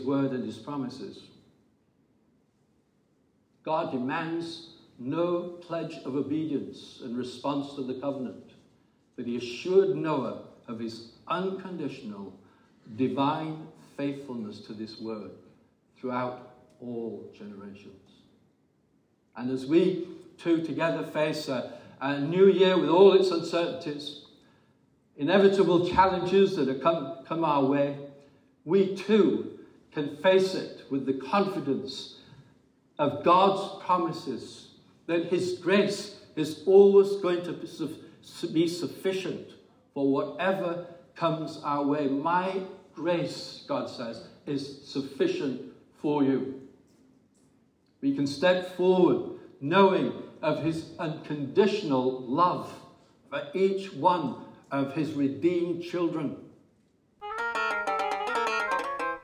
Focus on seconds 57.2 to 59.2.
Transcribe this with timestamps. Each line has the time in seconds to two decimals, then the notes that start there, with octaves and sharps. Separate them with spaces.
57.22 G#4
57.31 A4
57.38 A#3 A#4
57.55 A3 A#4
57.71 G#3 A#4
57.87 G3 A4
57.99 G3
58.02 G#4
58.11 G3
58.19 G#4
58.27 B3 A#4
58.35 A#3 A4
58.47 A3
58.52 A#4
58.60 G#3
58.67 F#3 C5
58.79 E3
58.84 F3 C#5
58.99 E3 C5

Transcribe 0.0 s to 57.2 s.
word and his promises. God demands no pledge of obedience in response to the covenant. But he assured Noah of his unconditional, divine faithfulness to this word throughout all generations. And as we two together face a, a new year with all its uncertainties, inevitable challenges that have come, come our way, we too can face it with the confidence of God's promises that His grace is always going to be sufficient for whatever comes our way. My grace, God says, is sufficient for you. We can step forward knowing of His unconditional love for each one of His redeemed children.